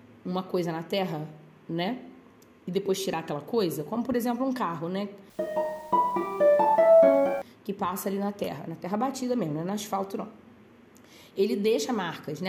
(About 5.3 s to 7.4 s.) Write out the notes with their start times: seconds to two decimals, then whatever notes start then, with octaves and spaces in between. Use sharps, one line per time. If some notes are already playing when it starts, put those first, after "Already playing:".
5.39 D#5
5.56 A#5
5.92 B5
6.16 G4
6.40 D5
6.59 A5
6.78 E5
7.02 C#4
7.25 G5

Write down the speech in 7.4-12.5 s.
Que passa ali na Terra, na Terra batida mesmo, não é no asfalto não. Ele deixa marcas, né?